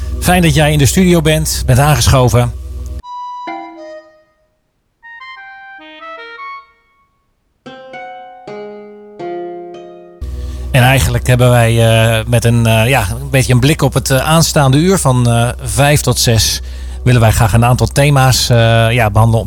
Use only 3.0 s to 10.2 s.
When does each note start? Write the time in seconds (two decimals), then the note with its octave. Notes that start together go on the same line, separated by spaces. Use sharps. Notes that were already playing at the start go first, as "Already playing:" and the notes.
3.03 B5
3.47 E4 F5 G5
3.76 D#5
5.04 A#5
5.20 C6
5.37 G5
5.79 D#4
6.01 E5
6.18 A#4
6.38 C#6
7.66 C4
7.93 F#5
8.47 G#3
9.19 F3
9.74 D#5